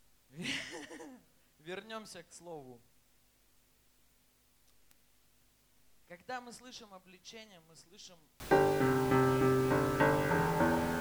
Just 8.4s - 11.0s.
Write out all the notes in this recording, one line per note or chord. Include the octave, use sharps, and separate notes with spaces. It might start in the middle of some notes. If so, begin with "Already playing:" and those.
G1 G4
C3
C3
C3
G1
G1
E1
E2